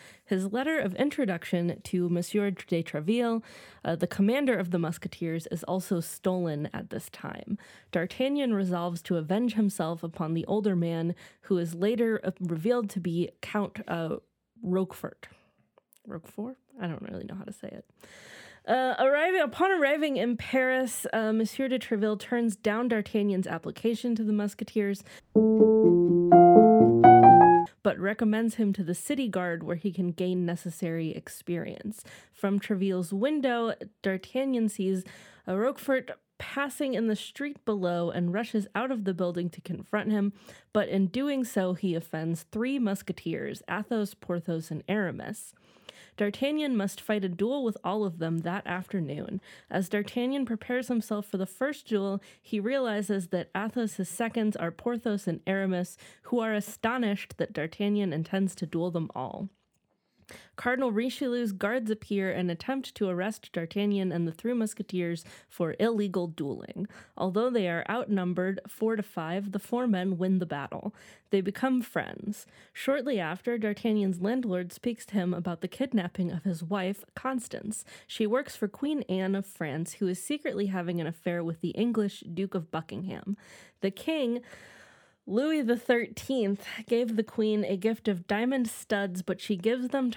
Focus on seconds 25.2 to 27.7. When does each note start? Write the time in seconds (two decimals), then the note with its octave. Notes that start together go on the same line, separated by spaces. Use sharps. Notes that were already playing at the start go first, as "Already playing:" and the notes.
25.35 A3
25.60 A3
25.84 F3
26.08 F3
26.32 F3 F5
26.55 A3
26.80 A#2
27.04 A#2 F#5
27.23 G5
27.29 F3
27.41 G#5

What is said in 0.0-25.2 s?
His letter of introduction to Monsieur de Treville, uh, the commander of the Musketeers, is also stolen at this time. D'Artagnan resolves to avenge himself upon the older man, who is later uh, revealed to be Count uh, Roquefort. Roquefort? I don't really know how to say it. Uh, arriving upon arriving in Paris, uh, Monsieur de Treville turns down D'Artagnan's application to the Musketeers,